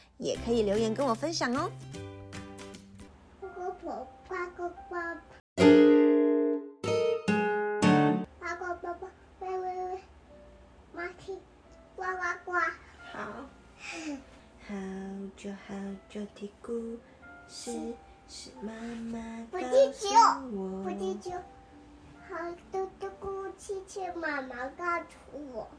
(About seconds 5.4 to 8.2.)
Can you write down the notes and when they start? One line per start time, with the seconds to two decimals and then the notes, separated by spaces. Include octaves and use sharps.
5.58 D4 G#4 A#4 C5 E5
6.84 A4 A#4 D#5
7.28 G#3
7.82 D3 F#3 A3 D#4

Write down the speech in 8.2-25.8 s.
呱呱呱。好。好久好久的故事是妈妈告诉我。不记住，好多的故事是妈妈告诉我。